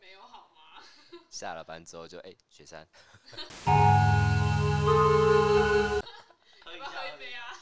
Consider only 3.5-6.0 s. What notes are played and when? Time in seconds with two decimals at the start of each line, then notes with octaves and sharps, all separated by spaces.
3.67 E2 G#2 D3 G#3 F#5 G#5 A#5
4.86 A4 C6 D#6
5.56 C#2 F#5 F#6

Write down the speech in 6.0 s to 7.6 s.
喝一下，喝一杯啊！